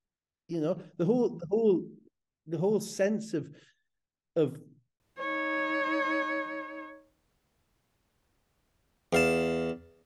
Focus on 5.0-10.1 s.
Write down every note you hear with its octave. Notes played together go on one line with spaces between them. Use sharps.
D#4 C#5
E2 F5 A5